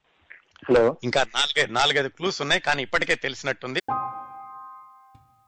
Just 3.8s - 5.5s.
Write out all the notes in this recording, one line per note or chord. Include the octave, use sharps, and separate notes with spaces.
G5 C6 D#6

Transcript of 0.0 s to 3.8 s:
హలో. ఇంకా నాలుగై నాలుగైదు క్లూస్ ఉన్నాయి కానీ ఇప్పటికే తెలిసినట్టుంది.